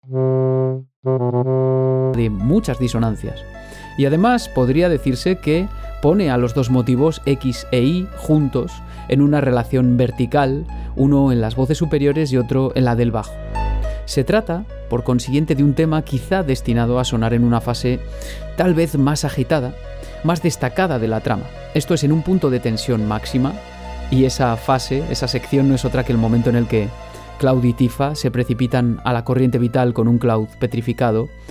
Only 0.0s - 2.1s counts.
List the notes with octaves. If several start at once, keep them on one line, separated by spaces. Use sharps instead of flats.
C3
C3
B2
B2
C3